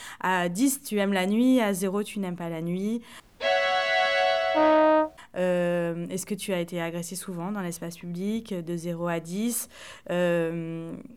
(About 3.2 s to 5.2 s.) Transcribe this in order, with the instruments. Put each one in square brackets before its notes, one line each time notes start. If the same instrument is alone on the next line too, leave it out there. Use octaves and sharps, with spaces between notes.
[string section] C#5 E5 F#5
[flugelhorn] D#4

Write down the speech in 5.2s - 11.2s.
Euh, Est-ce que tu as été agressé souvent dans l'espace public? De 0 à 10 Euh,